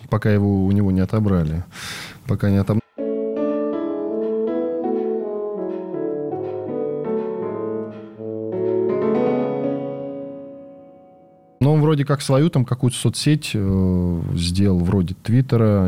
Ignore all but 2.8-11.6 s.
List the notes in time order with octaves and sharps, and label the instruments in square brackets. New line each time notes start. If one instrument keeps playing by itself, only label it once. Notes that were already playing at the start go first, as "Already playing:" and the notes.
[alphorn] A3 [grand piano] C#4
[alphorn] A3 [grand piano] D4
[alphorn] G#3 [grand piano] E4
[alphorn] A3
[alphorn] B3 [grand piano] E4
[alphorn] A3 [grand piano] F#4
[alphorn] G#3
[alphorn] F#3 [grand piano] E4
[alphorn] D3 [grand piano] E4
[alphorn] G#2 [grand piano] F#4
[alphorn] D3 [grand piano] B3
[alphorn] F#3 [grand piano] A3
[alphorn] A2 [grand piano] G#3
[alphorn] A2
[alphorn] A2 [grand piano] F#3
[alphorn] C#3 [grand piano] G#3
[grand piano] A3
B3
B3
C#4